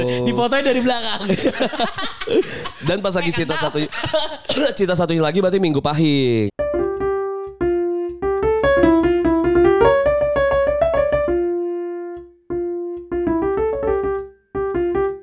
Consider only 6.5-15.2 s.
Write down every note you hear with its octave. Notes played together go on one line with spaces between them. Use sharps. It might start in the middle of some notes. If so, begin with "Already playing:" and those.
D5
F4
G4
G4
F4
G4
A4
C#5
F4
E4
F4
E4
F4
F4
G4
A#4
C#5
D5
D5
C#5
C#5
D5
E5
C#5
D5
D5
F4
F4
F4
E4
G4
A4
C#5
A4
G4
G4
G4
F4
G4